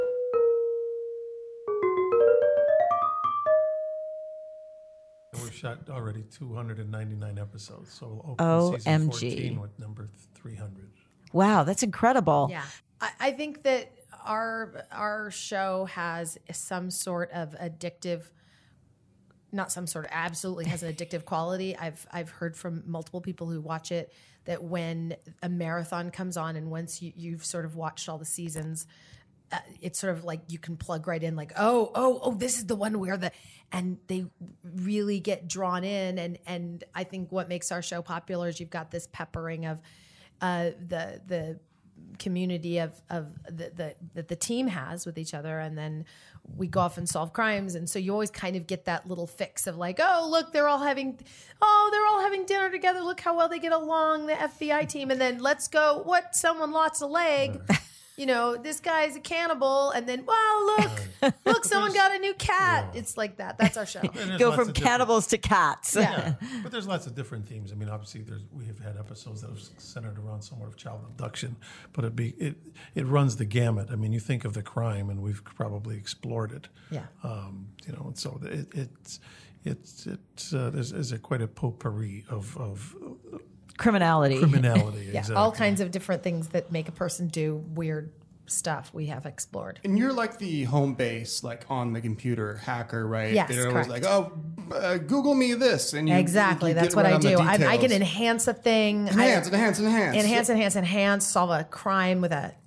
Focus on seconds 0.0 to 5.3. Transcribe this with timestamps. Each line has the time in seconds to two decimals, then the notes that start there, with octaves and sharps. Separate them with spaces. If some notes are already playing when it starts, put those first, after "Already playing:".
Already playing: B4
0.34 A#4
1.68 G#4
1.83 F#4
1.97 F#4
2.12 A#4
2.20 D5
2.28 B4
2.42 D5
2.57 D5
2.68 D#5
2.80 F5
2.91 D6
3.02 D#6
3.24 D6
3.46 D#5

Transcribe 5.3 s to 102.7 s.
and we've shot already 299 episodes, so we'll open season OMG. 14 with number 300. Wow, that's incredible. Yeah. I, I think that our our show has some sort of addictive not some sort of absolutely has an addictive quality. I've I've heard from multiple people who watch it that when a marathon comes on and once you, you've sort of watched all the seasons, uh, it's sort of like you can plug right in, like oh oh oh, this is the one where the and they really get drawn in. And and I think what makes our show popular is you've got this peppering of uh, the the community of of the, the that the team has with each other. And then we go off and solve crimes. And so you always kind of get that little fix of like oh look they're all having oh they're all having dinner together. Look how well they get along the FBI team. And then let's go what someone lost a leg you know this guy's a cannibal and then wow look look someone got a new cat it's like that that's our show Go from cannibals to cats. Yeah. But there's lots of different themes. I mean, obviously, there's we have had episodes that have centered around somewhat of child abduction, but it be it it runs the gamut. I mean, you think of the crime, and we've probably explored it. Yeah. Um, you know, and so it, it's it's it's uh, there's, there's a quite a potpourri of of Criminality. criminality. yeah exactly. all kinds of different things that make a person do weird stuff we have explored And you're like the home base, like on the computer hacker, right? Yes, They're always correct. like, oh, uh, Google me this, and you Exactly. you That's what right I do. I, I can enhance a thing. enhance, I, enhance, enhance, enhance, enhance, enhance, solve a crime with a.